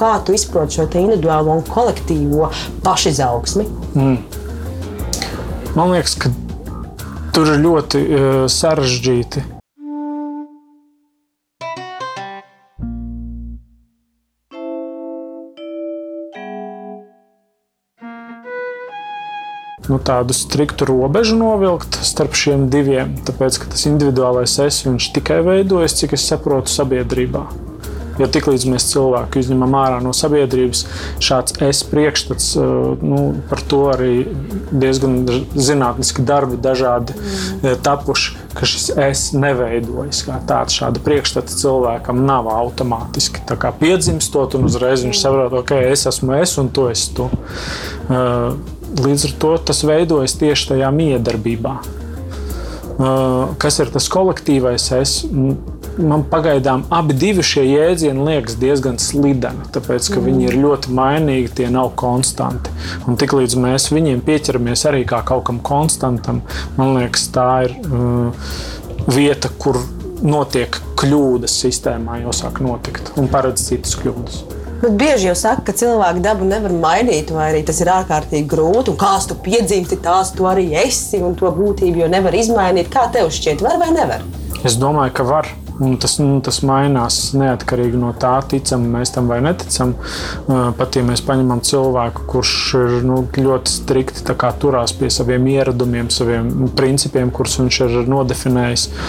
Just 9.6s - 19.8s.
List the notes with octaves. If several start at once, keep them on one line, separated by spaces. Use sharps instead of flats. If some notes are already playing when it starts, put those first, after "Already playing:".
D4
E4
F#4
C5
G3
A#1 A#2 C#3 A#3
C#4 E4 C5 E5 A5
E4 D5
G3 B3 G#4 E5 F#5 G5
A#3
B4
G#5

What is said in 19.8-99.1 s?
nu, tādu striktu robežu novilkt starp šiem diviem. Tāpēc, ka tas individuālais es tikai veidojas, cik es saprotu, sabiedrībā. Jo tiklīdz mēs cilvēku izņemam ārā no sabiedrības, šāds es priekšstats, eh, nu, par to arī diezgan zinātniski darbi dažādi mm. tapuši, ka šis es neveidojas kā tāds. Šāda priekšstata cilvēkam nav automātiski piedzimstot, un uzreiz viņš saprot, ok, es esmu es un tu esi tu. Uh, Līdz ar to tas veidojas tieši tajā miedarbībā. Kas ir tas kolektīvais es? Man pagaidām abi šie jēdzieni liekas diezgan slideni, tāpēc ka mm. viņi ir ļoti mainīgi, tie nav konstanti. Un tiklīdz mēs viņiem pieķeramies arī kā kaut kam konstantam, man liekas, tā ir uh, vieta, kur notiek kļūdas sistēmā, jau sāk notikt un paredz citas kļūdas. Bet bieži jau saka, ka cilvēku dabu nevar mainīt, vai arī tas ir ārkārtīgi grūti. Un kāds tu piedzimti, tās tu arī esi, un to būtību jau nevar izmainīt. Kā tev šķiet, var vai nevar? Es domāju, ka var. Un tas, nu, tas mainās neatkarīgi no tā, ticam mēs tam vai neticam. Pat ja mēs paņemam cilvēku, kurš ir nu, ļoti strikti turās pie saviem ieradumiem, saviem principiem, kurus viņš ir nodefinējis,